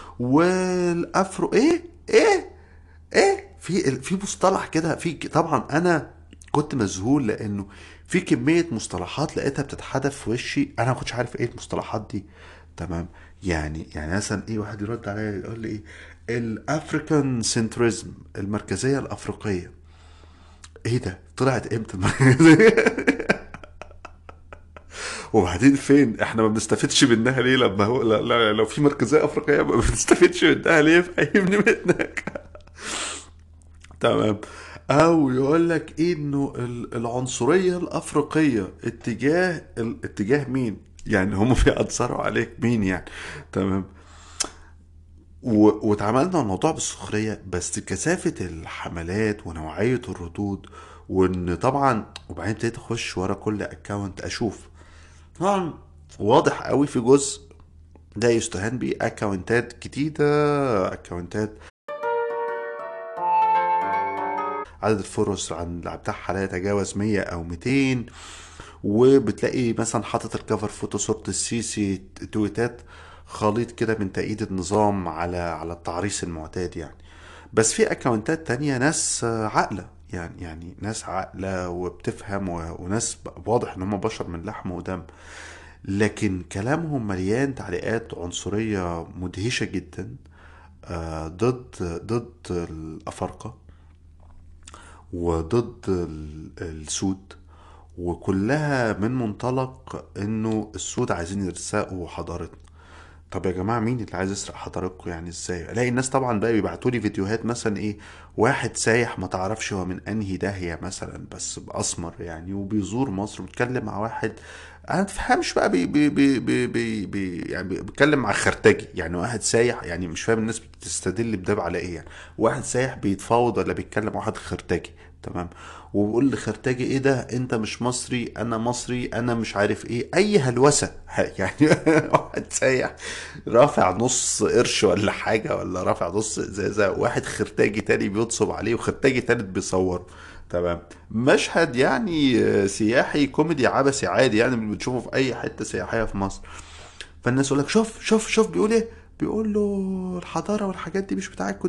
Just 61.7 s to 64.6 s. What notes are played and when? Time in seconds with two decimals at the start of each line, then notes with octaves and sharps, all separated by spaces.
61.88 D5
62.03 A#4
62.30 F#4
62.48 F#4
62.79 E5
63.17 F3
63.42 A4
63.55 C5
63.81 G2
63.93 C#6
64.17 F#3
64.38 G#4